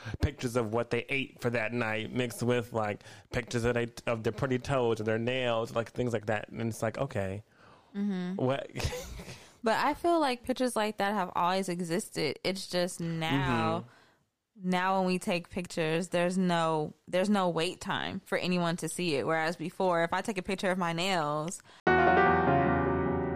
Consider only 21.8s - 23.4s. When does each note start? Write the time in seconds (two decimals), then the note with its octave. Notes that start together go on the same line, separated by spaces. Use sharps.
21.87 E2 F#4
21.98 F4
22.06 F#3 F#4
22.17 G4
22.26 E2
22.47 C#3 F4
22.66 E2
22.86 F#3
23.06 E2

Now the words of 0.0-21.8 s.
pictures of what they ate for that night, mixed with like pictures of, they, of their pretty toes or their nails, like things like that. And it's like, okay, mm-hmm. what? But I feel like pictures like that have always existed. It's just now mm-hmm. now when we take pictures, there's no there's no wait time for anyone to see it. Whereas before, if I take a picture of my nails,